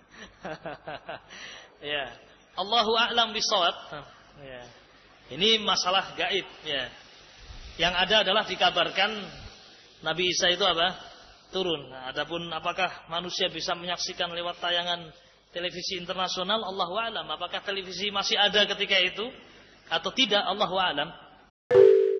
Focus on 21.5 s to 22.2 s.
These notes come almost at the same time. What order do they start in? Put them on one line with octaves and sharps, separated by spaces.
B4 G4 A4